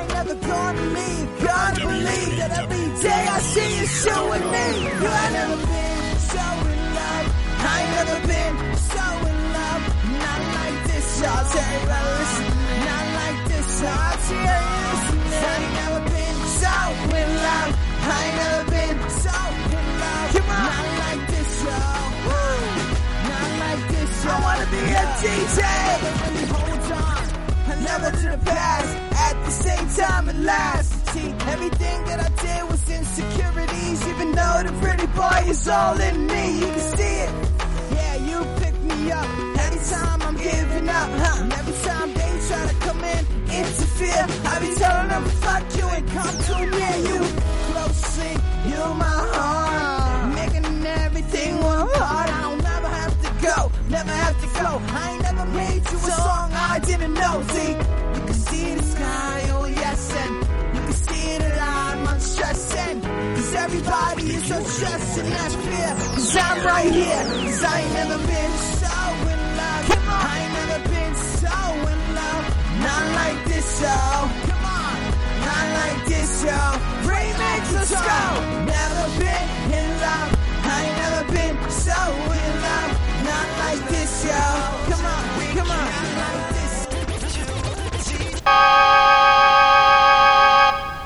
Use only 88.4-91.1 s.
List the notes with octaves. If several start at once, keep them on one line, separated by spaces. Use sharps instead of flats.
C#5 G5 G#5 D#6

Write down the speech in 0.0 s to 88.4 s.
ain't never gonna leave. Believe that every day I see you showing me. You ain't never been so in love. I ain't never been so in love. Not like this, y'all. Tell listen. Not like this, y'all. You. I ain't never been so in love. I ain't never been so y'all. I wanna be a DJ. Hold on. Never to the past. At the same time, it lasts. See, everything that I did was insecurities. Even though the pretty boy is all in me, you can see it. Yeah, you pick me up. Every time I'm giving up, huh? And every time they try to come in, interfere, I be telling them fuck you and come too near you. Closely, you my heart, making everything one part. I go, never have to go. I ain't never made you a song I didn't know. See, you can see the sky, oh yes, and you can see that I'm unstressing. Cause everybody is so stressed and that fear. Cause I'm right here, cause I ain't never been so in love. I ain't never been so in love. Not like this, y'all. Come on. Not like this, y'all. Remix, let's go. Never been in love. I ain't never been so in love. Not like this, y'all. Come on, come on. Not like this.